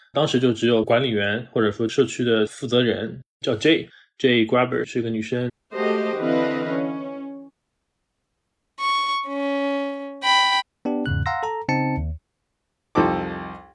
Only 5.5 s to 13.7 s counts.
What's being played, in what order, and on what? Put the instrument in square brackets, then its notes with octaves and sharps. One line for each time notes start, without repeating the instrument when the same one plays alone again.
[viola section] G#3 A3 F#4 G4 C5 D#5
D3 E3 C4 B4 D#5 F5
C#4
[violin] C#6
C#4
G5 B5
[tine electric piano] B3 D4 G4
E2 G#2 C#3 F#6
F5 F#5 A#5 C6 E6 A#6
A4 A#5
C#3 C4 D#4 A5 C#7
D#2
[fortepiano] C2 F2 D#4 A4 D6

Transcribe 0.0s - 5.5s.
当时就只有管理员或者说社区的负责人，叫 J J Grabber 是一个女生。